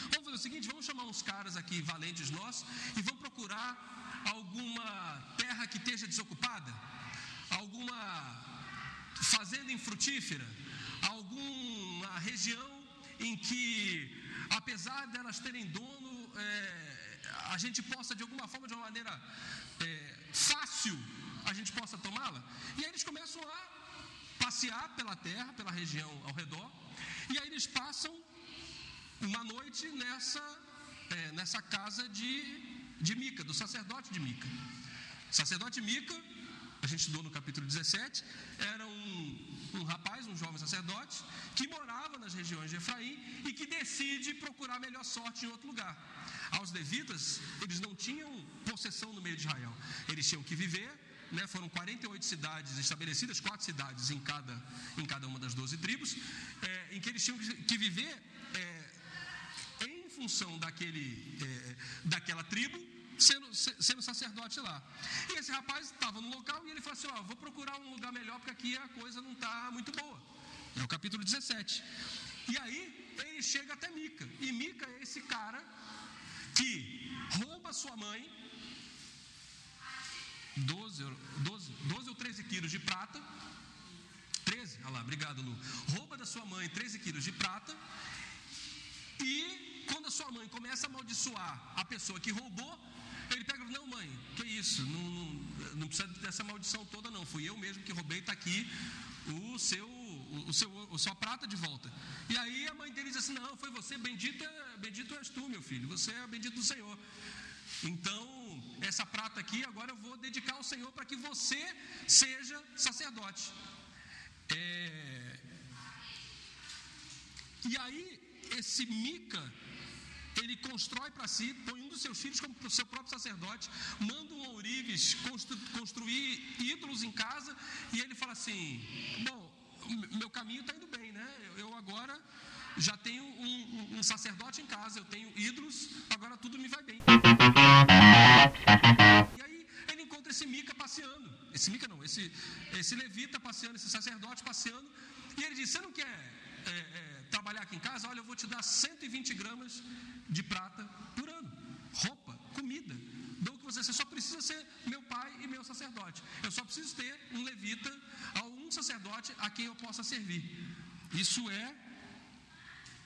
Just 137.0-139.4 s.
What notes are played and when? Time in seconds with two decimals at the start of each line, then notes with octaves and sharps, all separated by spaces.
137.09 A#2
137.25 A#2
137.41 B2
137.57 C#3
137.89 F#2
138.01 G#2
138.13 A#2
138.25 B2
138.37 C#3
138.68 G#2
138.84 A#2
139.00 G#2